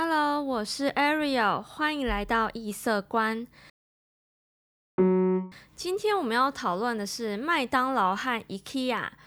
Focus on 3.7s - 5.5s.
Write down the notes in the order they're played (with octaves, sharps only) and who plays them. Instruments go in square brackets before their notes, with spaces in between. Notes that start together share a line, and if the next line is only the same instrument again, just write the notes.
[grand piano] F#3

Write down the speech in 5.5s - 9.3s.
今天我们要讨论的是麦当劳和 IKEA，